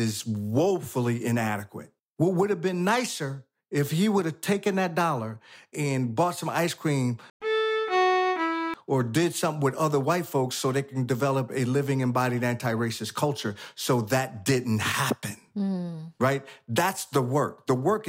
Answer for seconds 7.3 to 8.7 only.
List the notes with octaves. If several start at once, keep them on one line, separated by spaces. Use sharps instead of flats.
A4
F#4
E4